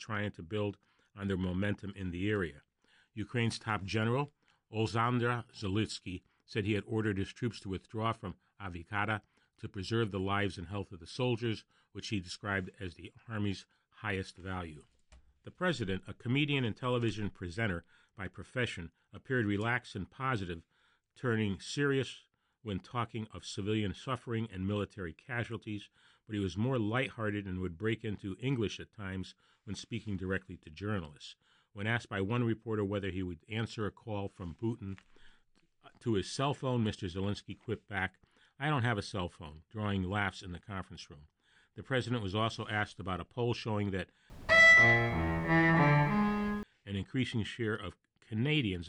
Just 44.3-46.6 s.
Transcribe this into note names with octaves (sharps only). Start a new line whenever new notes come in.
E5
A#2
E2
E3
D3
G#3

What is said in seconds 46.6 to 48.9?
an increasing share of Canadians,